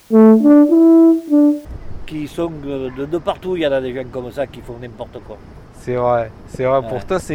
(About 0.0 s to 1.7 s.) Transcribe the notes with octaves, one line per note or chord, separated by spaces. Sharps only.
A3
D4
E4
D4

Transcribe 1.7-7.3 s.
qui sont de, de partout. Il y en a des gens comme ça qui font n'importe quoi. C'est vrai, c'est vrai. Ouais. Pourtant c'est.